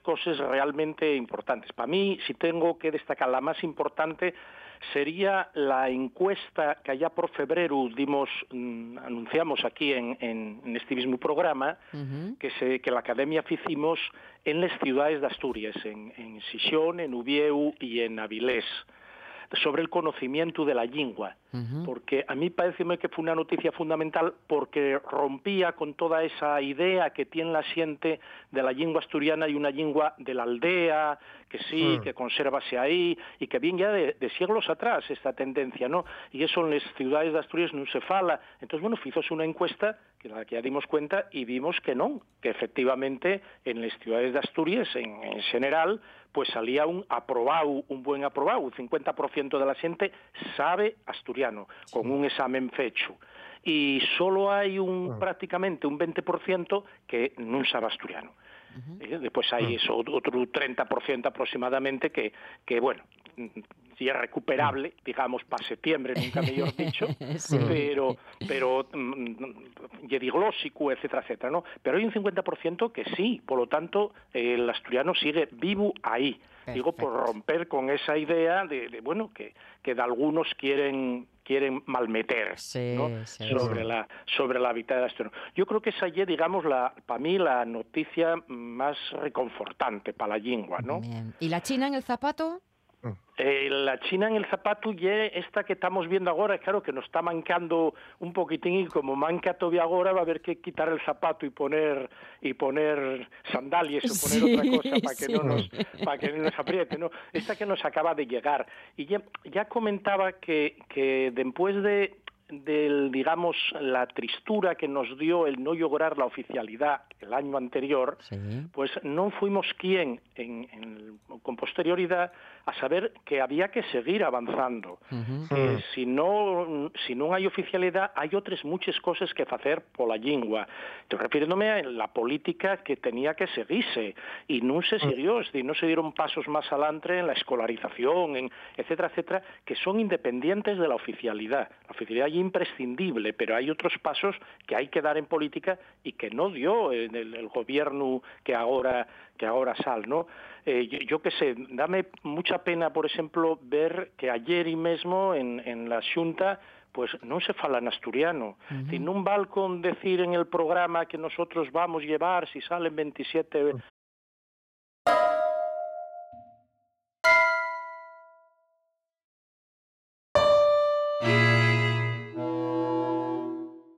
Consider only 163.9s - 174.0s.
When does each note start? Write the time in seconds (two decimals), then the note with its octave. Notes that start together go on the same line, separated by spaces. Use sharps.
165.07 E4 D#5 F5
167.24 E5 B5 F6 B6 C7
170.35 D5
171.21 A#2 E4 G#4
172.33 B2 E4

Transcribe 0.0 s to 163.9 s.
cosas realmente importantes. Para mí, si tengo que destacar la más importante, sería la encuesta que allá por febrero dimos, mm, anunciamos aquí en, en, este mismo programa, que, se, que la Academia hicimos en las ciudades de Asturias, en, en Sisión, en Ubieu y en Avilés sobre el conocimiento de la lengua, porque a mí parece que fue una noticia fundamental porque rompía con toda esa idea que tiene la siente de la lengua asturiana y una lengua de la aldea, que sí, hmm. que conservase ahí, y que viene ya de, siglos atrás esta tendencia, ¿no? Y eso en las ciudades de Asturias no se fala. Entonces, bueno, hizose una encuesta que la que ya dimos cuenta y vimos que no, que efectivamente en las ciudades de Asturias, en, en general, pues salía un aprobado, un buen aprobado, un 50% de la gente sabe asturiano, con un examen fecho. Y solo hay un ah. prácticamente un 20% que no sabe asturiano. Eh, después hay ah. eso, otro 30% aproximadamente que, que, bueno, si es recuperable, mm. digamos, para septiembre, nunca mejor dicho, pero, pero mm, diglósico, etcétera, etcétera, ¿no? Pero hay un 50% que sí, por lo tanto, el asturiano sigue vivo ahí. Digo, por romper con esa idea de, bueno, que, que de algunos quieren quieren malmeter sobre la sobre la vida de. Yo creo que es, digamos, la, para mí la noticia más reconfortante para la lengua, ¿no? ¿Y la China en el zapato? Eh, la China en el zapato y esta que estamos viendo ahora, claro que nos está mancando un poquitín y como manca todavía ahora va a haber que quitar el zapato y poner y poner sandalias o poner otra cosa para que no nos para que no nos apriete, ¿no? Esta que nos acaba de llegar. Y ya, ya comentaba que que después de del, digamos, la tristura que nos dio el no lograr la oficialidad el año anterior, pues no fuimos quien, en, con posterioridad, a saber que había que seguir avanzando. si no si no hay oficialidad, hay otras muchas cosas que hacer por la lengua. Estoy refiriéndome a la política que tenía que seguirse, y no se siguió, es decir, no se dieron pasos más adelante en la escolarización, en etcétera, etcétera, que son independientes de la oficialidad. La oficialidad imprescindible, pero hay otros pasos que hay que dar en política y que no dio en el, gobierno que ahora que ahora sal, ¿no? Eh, yo, qué sé, dame mucha pena, por ejemplo, ver que ayer y mismo en, en la Junta pues no se fala en asturiano. Si no vale con decir en el programa que nosotros vamos a llevar si salen 27